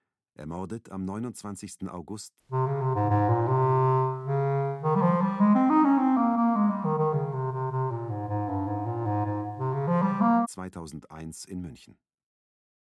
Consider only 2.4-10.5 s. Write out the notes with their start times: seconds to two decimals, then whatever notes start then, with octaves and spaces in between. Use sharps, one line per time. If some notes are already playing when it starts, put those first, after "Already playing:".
2.52 C3
2.66 C#3
2.81 C3
2.95 G#2
3.10 G#2
3.29 A#2
3.48 C3
4.25 C#3
4.83 D#3
4.95 G3
5.02 F3
5.22 G3
5.40 G#3
5.55 C4
5.70 D#4
5.84 C#4
5.98 C4
6.17 A#3
6.37 A#3
6.56 G#3
6.70 G3
6.84 D#3
6.98 D#3
7.13 C#3
7.33 C3
7.52 C3
7.71 C3
7.91 A#2
8.10 G#2
8.29 G#2
8.48 G2
8.67 G#2
8.86 A#2
9.06 G#2
9.25 G#2
9.59 C3
9.73 C#3
9.88 F3
10.02 G3
10.21 A#3